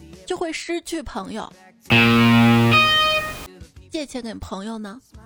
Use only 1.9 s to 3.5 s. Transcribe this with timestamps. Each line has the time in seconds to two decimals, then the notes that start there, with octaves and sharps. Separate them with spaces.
1.92 A#2
2.73 D#5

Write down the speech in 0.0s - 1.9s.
就会失去朋友；